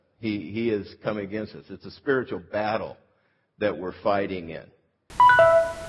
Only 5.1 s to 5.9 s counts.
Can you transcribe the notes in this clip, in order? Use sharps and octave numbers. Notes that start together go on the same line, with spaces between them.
B5
F#6
E5